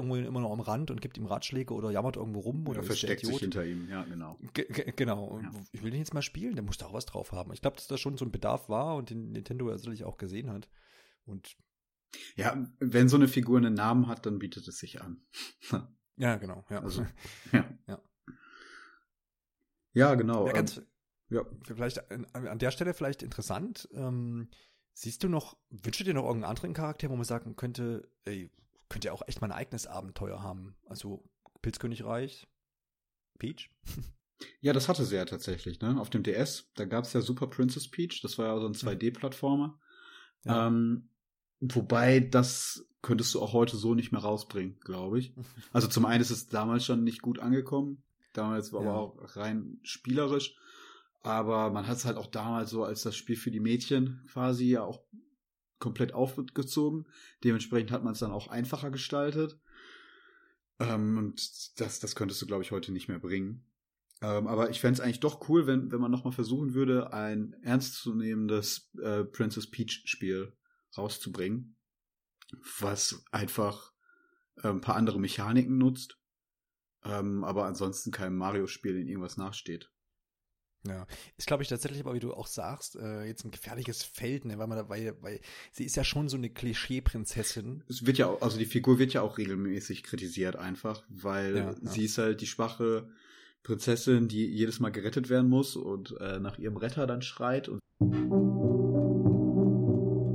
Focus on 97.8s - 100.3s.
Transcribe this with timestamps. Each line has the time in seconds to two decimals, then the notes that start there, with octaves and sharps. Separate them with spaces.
98.01 B1
98.31 G3
98.63 B2
98.94 D4
99.25 B1
99.57 G3
99.87 B2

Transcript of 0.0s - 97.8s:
irgendwo immer noch am Rand und gibt ihm Ratschläge oder jammert irgendwo rum oder, oder versteckt sich hinter ihm, ja, genau. G genau, ja. ich will den jetzt mal spielen, der muss da auch was drauf haben. Ich glaube, dass da schon so ein Bedarf war und den Nintendo sicherlich auch gesehen hat. Und ja, wenn so eine Figur einen Namen hat, dann bietet es sich an. ja, genau, ja. Also, ja. ja. Ja, genau. Ja, ganz, ja. Vielleicht an, an der Stelle vielleicht interessant. Ähm, siehst du noch, wünschst du dir noch irgendeinen anderen Charakter, wo man sagen könnte, ey, könnte ja auch echt mal ein eigenes Abenteuer haben? Also Pilzkönigreich, Peach? Ja, das hatte sie ja tatsächlich, ne? Auf dem DS, da gab's ja Super Princess Peach, das war ja so ein 2D-Plattformer. Ja. Ähm, wobei, das könntest du auch heute so nicht mehr rausbringen, glaube ich. Also zum einen ist es damals schon nicht gut angekommen. Damals war ja. aber auch rein spielerisch. Aber man hat es halt auch damals so als das Spiel für die Mädchen quasi ja auch komplett aufgezogen. Dementsprechend hat man es dann auch einfacher gestaltet. Ähm, und das, das könntest du, glaube ich, heute nicht mehr bringen. Ähm, aber ich fände es eigentlich doch cool, wenn, wenn man nochmal versuchen würde, ein ernstzunehmendes äh, Princess Peach Spiel rauszubringen, was einfach äh, ein paar andere Mechaniken nutzt ähm, aber ansonsten kein Mario-Spiel in irgendwas nachsteht. Ja, ist glaube ich tatsächlich, aber wie du auch sagst, äh, jetzt ein gefährliches Feld, ne, weil man weil, weil sie ist ja schon so eine Klischee-Prinzessin. Es wird ja auch, also die Figur wird ja auch regelmäßig kritisiert einfach, weil ja, sie ja. ist halt die schwache Prinzessin, die jedes Mal gerettet werden muss und äh, nach ihrem Retter dann schreit und